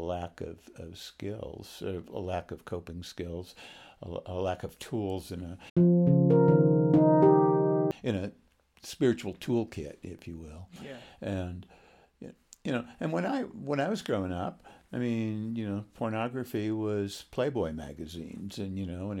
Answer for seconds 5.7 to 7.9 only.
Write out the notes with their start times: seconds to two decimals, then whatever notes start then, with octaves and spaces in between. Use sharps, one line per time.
5.77 F3
6.07 C#3
6.30 A#4
6.48 D#3
6.94 D#4
7.22 G4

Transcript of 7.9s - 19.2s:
in a spiritual toolkit, if you will. Yeah. And you know, and when I when I was growing up, I mean, you know, pornography was Playboy magazines, and you know, and